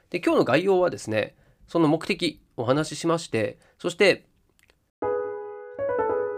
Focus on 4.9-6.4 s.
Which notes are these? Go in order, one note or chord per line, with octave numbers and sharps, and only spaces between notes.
G#4 B4
C#5
B4
A4
G#4 B4